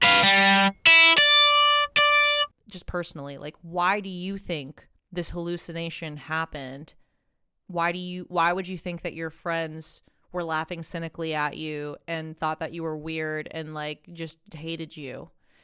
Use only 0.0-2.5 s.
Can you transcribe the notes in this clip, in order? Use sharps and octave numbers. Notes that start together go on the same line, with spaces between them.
B4 F5
G3
E4
D5
D5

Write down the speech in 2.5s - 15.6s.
just personally, like, why do you think this hallucination happened? Why do you why would you think that your friends were laughing cynically at you and thought that you were weird and like just hated you?